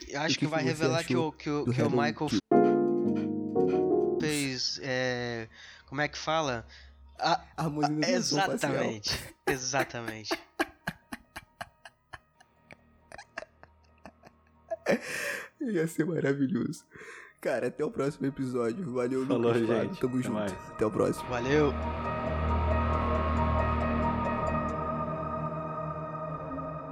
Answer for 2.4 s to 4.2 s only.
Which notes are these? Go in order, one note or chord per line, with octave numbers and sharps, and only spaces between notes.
D3 G#3 B3 F4 G#4
G#2 D#3 A#3
F2 D3 F#3 F#4 A#4
D#4 F#4
F4 G#4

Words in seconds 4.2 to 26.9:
fez. é, como é que fala? A- Harmonização facial. exatamente. Exatamente. Ia ser maravilhoso. Cara, até o próximo episódio. Valeu, Falou, Lucas. Flávio. gente. Tamo Até junto. mais. Até o próximo. Valeu.